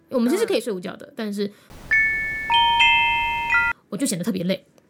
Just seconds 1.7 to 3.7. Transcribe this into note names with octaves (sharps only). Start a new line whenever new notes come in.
A6 C#7
A#5 D#7 G7
C7 D#7 E7 G7
F6 B6 D#7